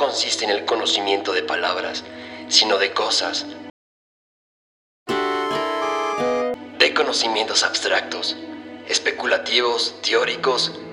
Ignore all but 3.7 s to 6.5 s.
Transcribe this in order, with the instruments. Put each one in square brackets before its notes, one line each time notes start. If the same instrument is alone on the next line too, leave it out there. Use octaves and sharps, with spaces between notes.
[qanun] D4 G4 E5 [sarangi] F#4 [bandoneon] A4 C6
[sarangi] E4 [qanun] A#4 D5 G#5
[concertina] G#4 D6
[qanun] B3 F5 [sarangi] D#5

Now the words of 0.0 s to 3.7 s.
consiste en el conocimiento de palabras, sino de cosas,